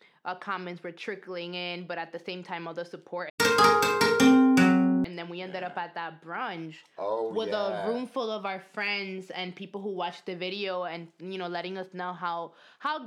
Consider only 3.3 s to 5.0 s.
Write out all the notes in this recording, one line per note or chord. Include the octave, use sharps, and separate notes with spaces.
A#4 C5
G#4
A#4
C5
A#4
C4
F#3